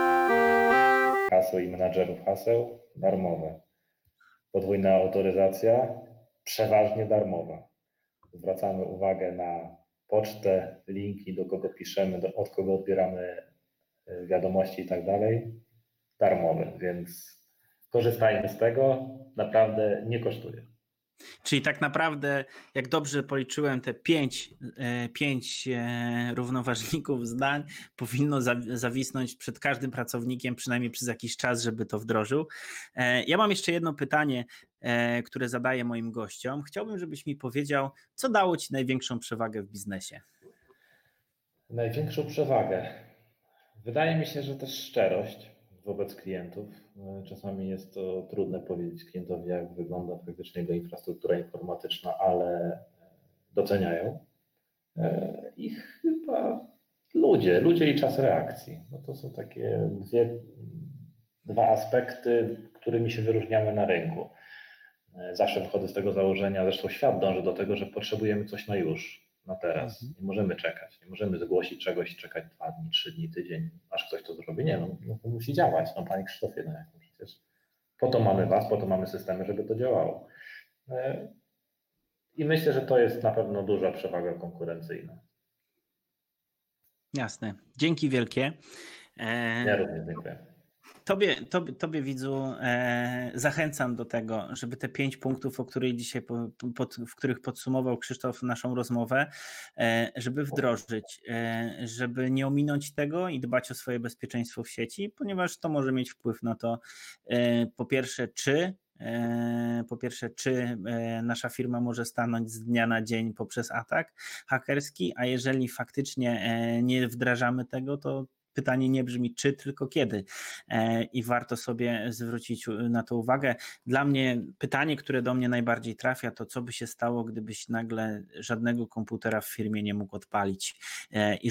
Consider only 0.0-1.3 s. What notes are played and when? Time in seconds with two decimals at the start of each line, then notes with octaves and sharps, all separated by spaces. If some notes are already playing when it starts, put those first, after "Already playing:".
Already playing: C4 F4 G5
0.28 A#3 G4
0.70 C4 G4
1.13 G4